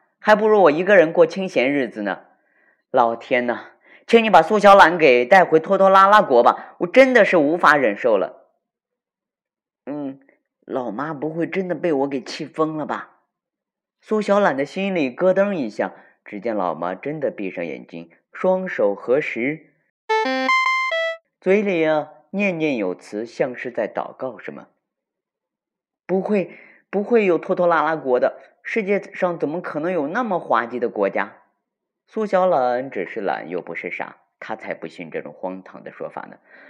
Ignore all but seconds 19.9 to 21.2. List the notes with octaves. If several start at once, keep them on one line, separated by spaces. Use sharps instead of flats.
A4
C4
C6
C6
E5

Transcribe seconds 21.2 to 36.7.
嘴里啊念念有词，像是在祷告什么。不会，不会有拖拖拉拉国的。世界上怎么可能有那么滑稽的国家？苏小懒只是懒，又不是傻，他才不信这种荒唐的说法呢。